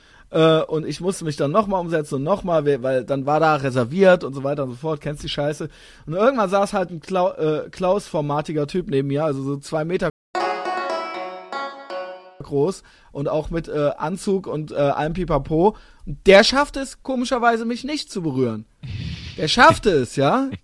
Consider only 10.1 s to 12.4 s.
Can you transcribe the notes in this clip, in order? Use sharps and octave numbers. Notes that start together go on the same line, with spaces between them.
F#4
F#3 G#4
F#4
C#4
E4
F#3
C#4
F#3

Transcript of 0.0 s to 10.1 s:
Äh, und ich musste mich dann nochmal umsetzen und nochmal, weil dann war da reserviert und so weiter und so fort, kennst die Scheiße. Und irgendwann saß halt ein Kla äh, Klaus-formatiger Typ neben mir, also so zwei Meter